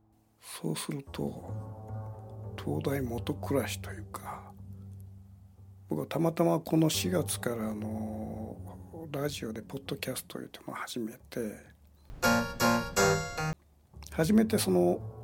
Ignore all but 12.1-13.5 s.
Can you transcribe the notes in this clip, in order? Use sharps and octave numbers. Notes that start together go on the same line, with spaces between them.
A#2 F3 A#4 C#5
A#2 F3 A#4 C#5
G2 D#3 C#5 F5
D#3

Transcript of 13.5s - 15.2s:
初めてその